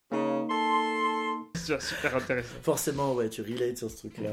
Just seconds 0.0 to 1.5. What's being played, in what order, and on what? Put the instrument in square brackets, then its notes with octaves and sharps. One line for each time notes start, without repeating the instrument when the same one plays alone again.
[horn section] C#3 [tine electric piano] A#3 D#4
[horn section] A4 C6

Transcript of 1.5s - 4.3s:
ça super intéressant. Forcément, ouais, tu relates sur ce truc-là.